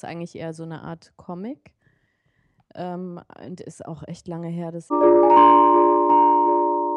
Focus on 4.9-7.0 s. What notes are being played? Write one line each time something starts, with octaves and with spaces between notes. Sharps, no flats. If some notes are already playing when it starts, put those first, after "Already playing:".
Already playing: D4 F4 G#4 D5 A#5 D6
F4 G#4 D5
G#5
A#5
D4 C6
F4 G#4 D5
D4 A#5
F4 G#4 D5